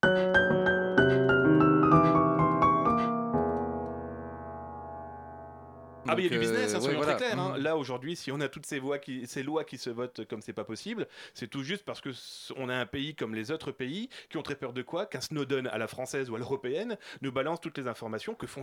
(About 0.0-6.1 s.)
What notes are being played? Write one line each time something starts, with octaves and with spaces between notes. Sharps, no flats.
F#3 F#6
G6
F#3
G6
C3 F#6
F6
D#3
E6
D#6
E3 D6
C#6
E3 C6
C#6
A#3 D6
E2